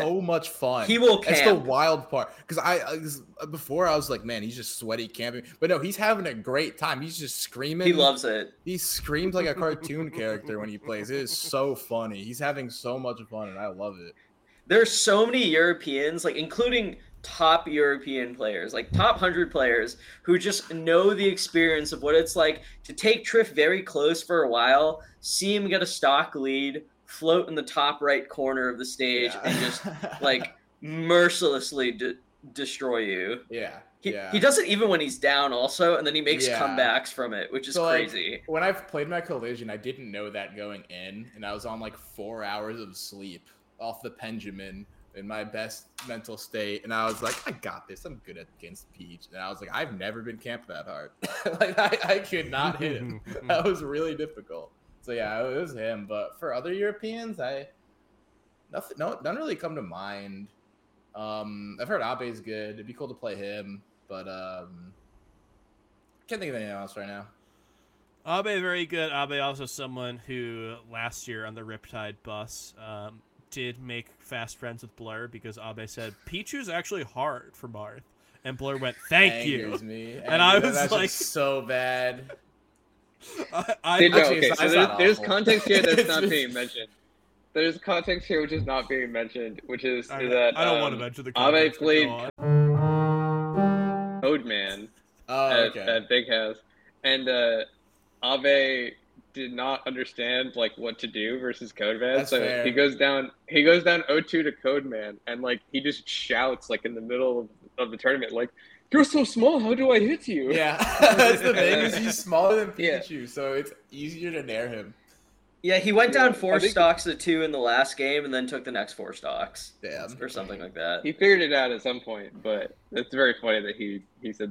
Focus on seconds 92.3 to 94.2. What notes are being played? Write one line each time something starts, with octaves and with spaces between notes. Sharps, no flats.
D3
D#3
G3